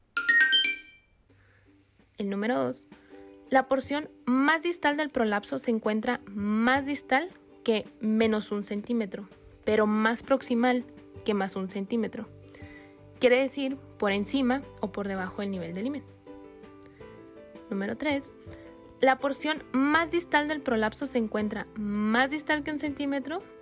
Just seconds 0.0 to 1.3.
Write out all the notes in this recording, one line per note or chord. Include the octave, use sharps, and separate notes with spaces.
F6
A#6
G6
G7
D7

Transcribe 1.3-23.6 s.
El número 2. La porción más distal del prolapso se encuentra más distal que menos un centímetro, pero más proximal que más un centímetro. Quiere decir por encima o por debajo del nivel del himen. Número 3. La porción más distal del prolapso se encuentra más distal que un centímetro,